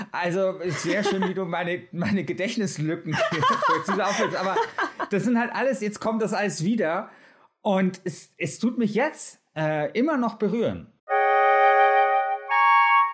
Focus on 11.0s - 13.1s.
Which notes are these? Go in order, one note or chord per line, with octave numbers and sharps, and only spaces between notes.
G#4 C#5 D#5 F#5 G5
G#5 A#5 C#6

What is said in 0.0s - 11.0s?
Also ist sehr schön, wie du meine, meine Gedächtnislücken aufhältst. Aber das sind halt alles, jetzt kommt das alles wieder. Und es, es tut mich jetzt äh, immer noch berühren.